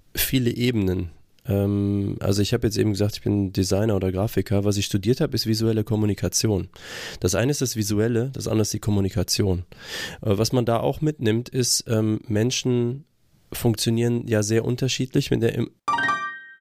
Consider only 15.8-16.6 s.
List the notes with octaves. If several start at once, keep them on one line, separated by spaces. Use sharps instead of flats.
D6
A#5
G6
A#6
D6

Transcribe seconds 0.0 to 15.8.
viele Ebenen. Ähm, also ich habe jetzt eben gesagt, ich bin Designer oder Grafiker. Was ich studiert habe, ist visuelle Kommunikation. Das eine ist das Visuelle, das andere ist die Kommunikation. Äh, was man da auch mitnimmt, ist, ähm, Menschen funktionieren ja sehr unterschiedlich, wenn der